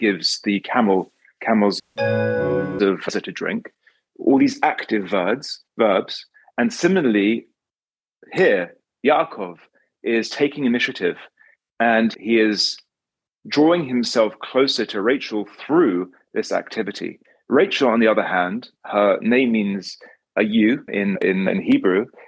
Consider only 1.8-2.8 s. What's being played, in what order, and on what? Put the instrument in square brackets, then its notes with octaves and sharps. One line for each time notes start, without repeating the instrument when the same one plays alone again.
[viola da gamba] A2 [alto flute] B4 [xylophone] C#5 G#5 G#6
[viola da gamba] F#2 D3 F#3